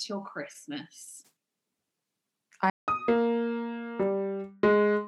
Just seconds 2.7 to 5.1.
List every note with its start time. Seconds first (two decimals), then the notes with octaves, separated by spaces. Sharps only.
2.88 D#6
3.08 A#3
3.99 G3
4.63 G#3